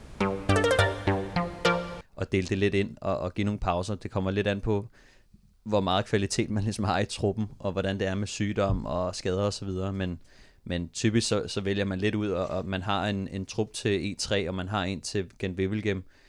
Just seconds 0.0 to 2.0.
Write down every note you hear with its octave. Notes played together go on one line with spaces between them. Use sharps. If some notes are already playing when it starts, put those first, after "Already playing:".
G2
G2 G4
A4
A#4
C5
G2 A#4 D5
G2
F3
F3 A#4 D5